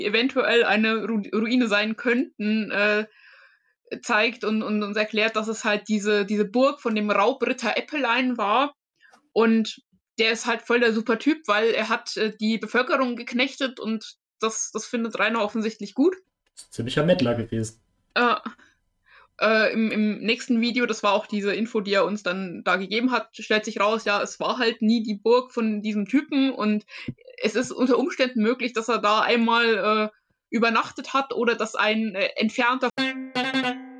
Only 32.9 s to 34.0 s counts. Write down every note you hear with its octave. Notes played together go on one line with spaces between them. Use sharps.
C4
B3
C4
C4
B3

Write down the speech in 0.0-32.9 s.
eventuell eine Ru Ruine sein könnten, äh, zeigt und, und uns erklärt, dass es halt diese, diese Burg von dem Raubritter Eppelein war. Und der ist halt voll der super Typ, weil er hat äh, die Bevölkerung geknechtet und das, das findet Rainer offensichtlich gut. ziemlicher Mettler gewesen. Äh, äh, im, Im nächsten Video, das war auch diese Info, die er uns dann da gegeben hat, stellt sich raus, ja, es war halt nie die Burg von diesem Typen und es ist unter Umständen möglich, dass er da einmal äh, übernachtet hat oder dass ein äh, entfernter